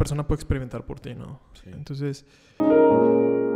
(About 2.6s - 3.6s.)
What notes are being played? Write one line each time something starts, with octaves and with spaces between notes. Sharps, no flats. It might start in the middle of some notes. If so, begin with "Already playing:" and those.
Already playing: C#3 G#3 C#4 D#4
A#4
A#2 G#3 C#4